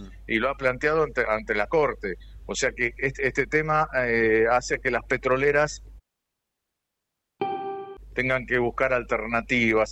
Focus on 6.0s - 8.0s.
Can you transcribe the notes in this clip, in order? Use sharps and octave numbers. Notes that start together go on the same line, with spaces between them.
G4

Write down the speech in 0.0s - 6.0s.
y lo ha planteado ante, la Corte. O sea que este, este tema eh, hace que las petroleras